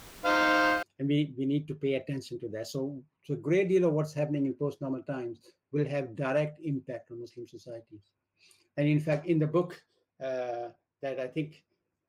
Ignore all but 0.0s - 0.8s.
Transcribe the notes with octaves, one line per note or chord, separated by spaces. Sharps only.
D#4 C5 F5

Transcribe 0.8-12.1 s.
and we, we need to pay attention to that. So, so a great deal of what's happening in post-normal times will have direct impact on Muslim societies. And in fact, in the book uh, that I think